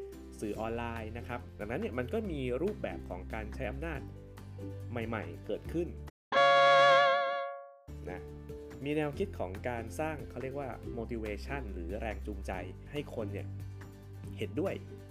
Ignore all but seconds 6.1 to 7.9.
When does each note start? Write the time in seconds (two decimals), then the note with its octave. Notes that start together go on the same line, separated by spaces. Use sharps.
6.32 C#5 F5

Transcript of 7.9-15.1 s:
นะ มีแนวคิดของการสร้างเขาเรียกว่า motivation หรือแรงจูงใจ ให้คนเนี่ยเห็นด้วย